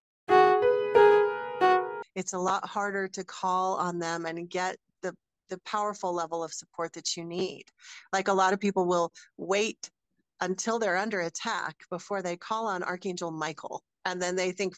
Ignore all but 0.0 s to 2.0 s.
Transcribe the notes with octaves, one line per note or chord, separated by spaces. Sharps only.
F#4 G#4
B4
G#4 A#4
F#4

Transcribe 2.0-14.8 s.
it's a lot harder to call on them and get the, the powerful level of support that you need. Like a lot of people will wait until they're under attack before they call on Archangel Michael. And then they think